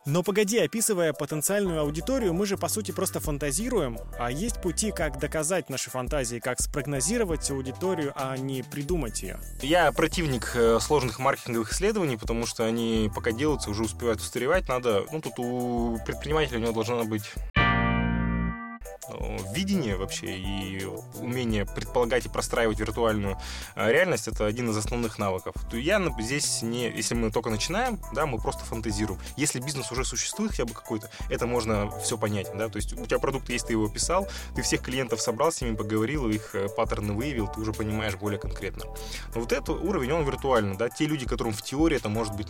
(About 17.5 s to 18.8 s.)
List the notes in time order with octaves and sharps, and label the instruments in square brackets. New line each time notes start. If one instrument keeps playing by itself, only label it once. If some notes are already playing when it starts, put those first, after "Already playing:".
[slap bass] A#1 C3 [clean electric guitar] A#3 G4 D5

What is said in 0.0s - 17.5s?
Но погоди, описывая потенциальную аудиторию, мы же по сути просто фантазируем, а есть пути, как доказать наши фантазии, как спрогнозировать аудиторию, а не придумать ее. Я противник э, сложных маркетинговых исследований, потому что они пока делаются, уже успевают устаревать. Надо, ну тут у предпринимателя у него должна быть